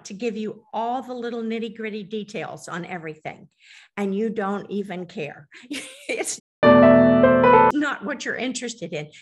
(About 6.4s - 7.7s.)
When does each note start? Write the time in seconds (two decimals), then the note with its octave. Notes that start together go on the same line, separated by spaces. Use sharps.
6.63 E2 B2 A3 D5
6.83 E5
7.23 C5
7.44 B4
7.53 A4